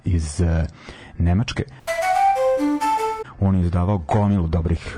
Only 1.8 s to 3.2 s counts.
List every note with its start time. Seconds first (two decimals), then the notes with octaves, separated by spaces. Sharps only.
1.87 E5
2.02 F#5
2.15 G5
2.35 C5
2.58 D4
2.81 A5
2.99 A4